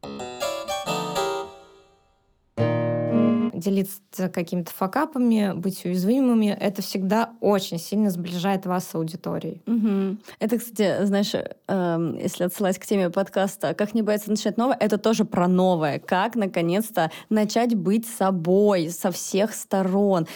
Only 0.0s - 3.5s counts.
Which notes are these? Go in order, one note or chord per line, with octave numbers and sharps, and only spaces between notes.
C#2
B2
E4 C#5 D5 F5 G#5
D5 G5 C#6
D3 F3 A3 B3 D4 D#4
E4 G4 G#4 A#4 C#5
A#2 D#3 D#4
G#3 A#3